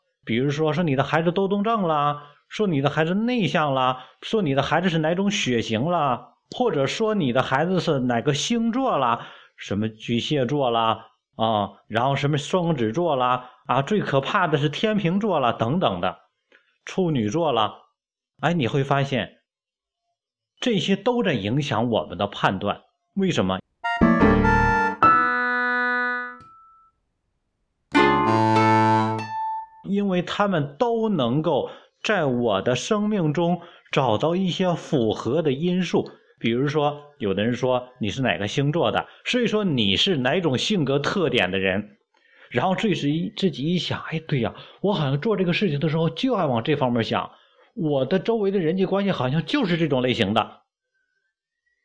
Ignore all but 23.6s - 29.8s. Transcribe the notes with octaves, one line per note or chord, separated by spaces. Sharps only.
F5 A#5
F3 A3 A#3 E4 C#5 D5
D1 G2 A3 A#3
A#4 A5
B3 E6
C#2 D4 F4 G#4
A2
A4 A5
A5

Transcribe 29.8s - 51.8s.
因为他们都能够在我的生命中。找到一些符合的因素，比如说，有的人说你是哪个星座的，所以说你是哪种性格特点的人，然后这时一自己一想，哎，对呀，我好像做这个事情的时候就爱往这方面想，我的周围的人际关系好像就是这种类型的。